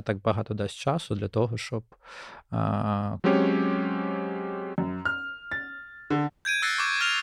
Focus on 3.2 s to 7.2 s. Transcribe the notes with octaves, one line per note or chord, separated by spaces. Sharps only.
F#3 G#3 C4 C#4 G4 C#5
F#2
F6
A6
D3
G6 G#6 D7 D#7
E6 F#6 A6 A#6 C7 C#7
C#6 D6 E6
F6 G#6 A#6 F7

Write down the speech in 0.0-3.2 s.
так багато дасть часу для того, щоб а,